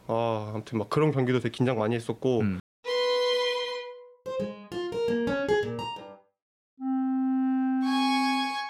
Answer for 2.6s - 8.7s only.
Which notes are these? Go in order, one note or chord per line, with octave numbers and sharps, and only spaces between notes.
B4 C6
C5
G#3
F4
A#4
A#3
C#4
G#4
A#2
A#5
G2
C4
G#5 C#6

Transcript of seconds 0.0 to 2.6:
아, 아무튼 막 그런 경기도 되게 긴장 많이 했었고, 음.